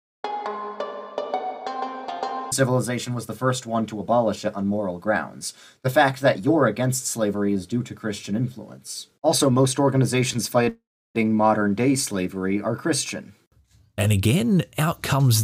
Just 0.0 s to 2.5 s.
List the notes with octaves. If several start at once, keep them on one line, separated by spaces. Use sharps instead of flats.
G#4
G#3
D5
D5
F#5
C4
C4
F3
C4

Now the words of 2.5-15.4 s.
civilization was the first one to abolish it on moral grounds. The fact that you're against slavery is due to Christian influence. Also, most organizations fighting modern day slavery are Christian. And again, out comes